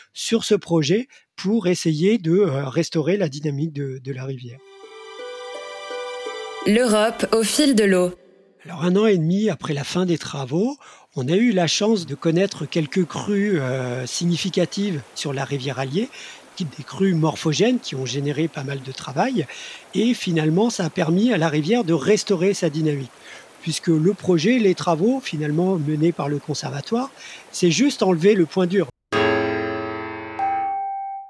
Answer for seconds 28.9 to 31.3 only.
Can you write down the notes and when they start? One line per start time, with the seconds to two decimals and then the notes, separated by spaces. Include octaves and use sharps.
29.12 F2 A2 G#4 C#5
30.39 G5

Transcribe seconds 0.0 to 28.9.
sur ce projet pour essayer de euh, restaurer la dynamique de, de la rivière. L'Europe au fil de l'eau. Alors un an et demi après la fin des travaux, on a eu la chance de connaître quelques crues euh, significatives sur la rivière Allier des crues morphogènes qui ont généré pas mal de travail. Et finalement, ça a permis à la rivière de restaurer sa dynamique. Puisque le projet, les travaux finalement menés par le conservatoire, c'est juste enlever le point dur.